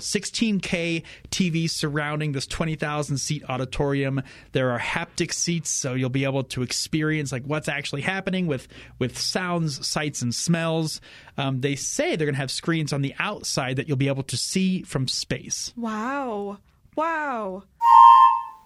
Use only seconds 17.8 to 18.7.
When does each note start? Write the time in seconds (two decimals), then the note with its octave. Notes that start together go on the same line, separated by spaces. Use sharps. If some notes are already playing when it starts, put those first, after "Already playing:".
17.81 A#5
17.85 C6
17.90 A5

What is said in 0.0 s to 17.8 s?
16K TV surrounding this 20,000 seat auditorium. There are haptic seats, so you'll be able to experience like what's actually happening with with sounds, sights, and smells. Um, they say they're going to have screens on the outside that you'll be able to see from space. Wow. Wow.